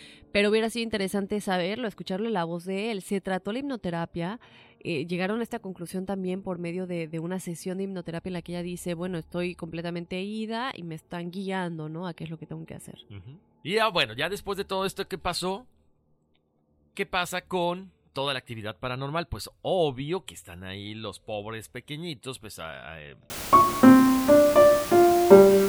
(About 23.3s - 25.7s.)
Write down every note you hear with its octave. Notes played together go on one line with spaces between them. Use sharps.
C#6
C4
D4
D5
F4
G3